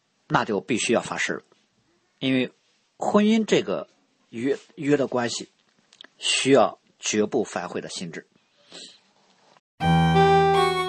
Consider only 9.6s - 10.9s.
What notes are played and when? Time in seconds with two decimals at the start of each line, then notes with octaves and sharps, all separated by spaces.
9.80 E2 G5
10.15 G4
10.53 F#4 C#6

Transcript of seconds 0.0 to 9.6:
那就必须要发誓了，因为婚姻这个约约的关系需要绝不反悔的心智。